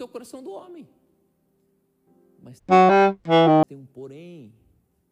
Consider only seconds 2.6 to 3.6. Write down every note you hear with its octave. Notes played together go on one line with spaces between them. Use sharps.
F#3
G3
E3
D#3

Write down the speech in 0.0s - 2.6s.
o coração do homem. Mas